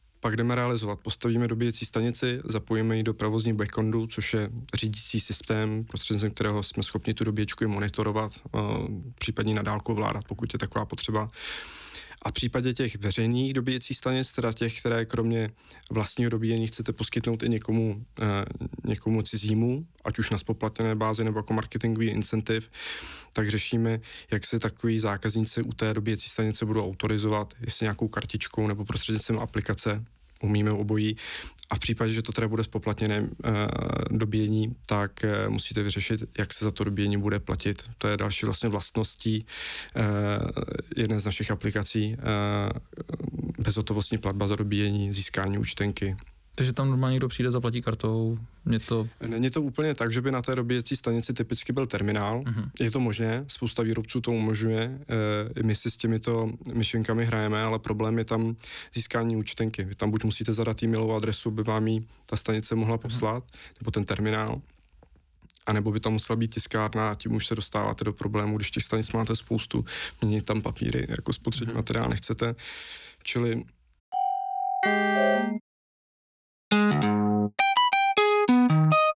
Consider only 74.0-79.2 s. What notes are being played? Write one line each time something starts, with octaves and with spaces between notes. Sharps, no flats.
F#5 G5
G#3 G4 C7
C5 C#5 E5
A#3
G#3
D2
G#2
G5
B5
G5
G#4
B3
D#3
D#5